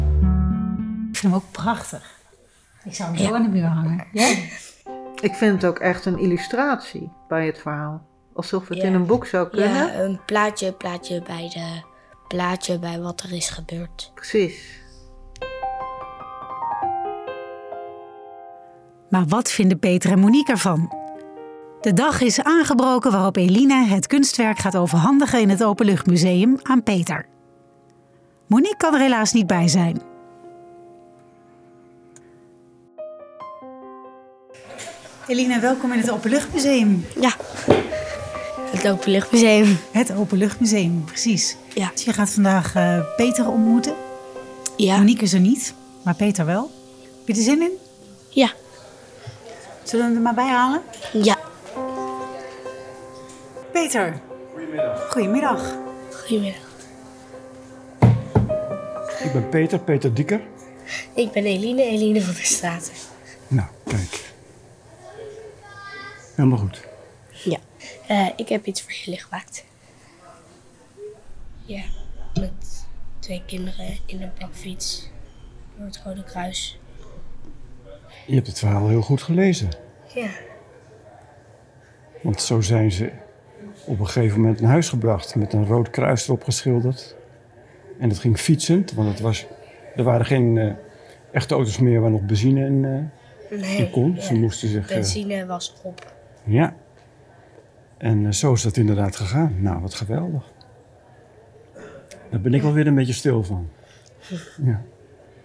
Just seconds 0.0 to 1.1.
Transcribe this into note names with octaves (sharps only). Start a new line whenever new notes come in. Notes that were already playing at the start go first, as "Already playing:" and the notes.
Already playing: D2
F#3
A3
A3